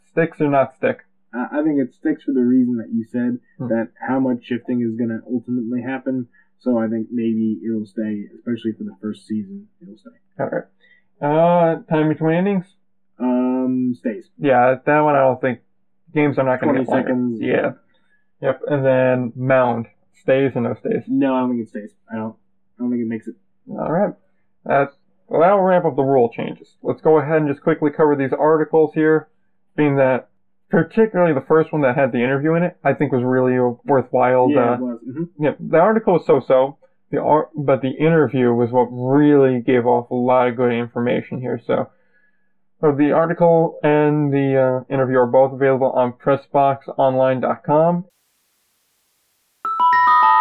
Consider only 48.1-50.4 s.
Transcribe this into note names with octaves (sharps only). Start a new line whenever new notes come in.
E6
B5
A#6
D#6
A5